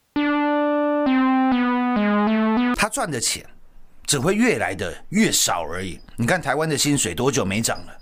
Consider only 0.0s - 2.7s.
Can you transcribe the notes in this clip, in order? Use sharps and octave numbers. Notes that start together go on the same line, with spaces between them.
D4
C4
B3
G#3
A3
B3